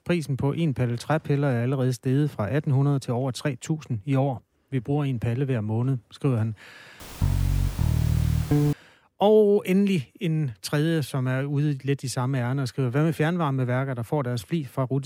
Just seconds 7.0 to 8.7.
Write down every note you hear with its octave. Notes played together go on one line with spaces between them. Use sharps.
F#1
D#1
D3